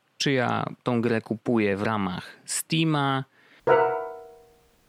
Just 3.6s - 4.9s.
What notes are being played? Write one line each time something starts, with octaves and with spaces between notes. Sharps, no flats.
A#4 B4 E5 F#5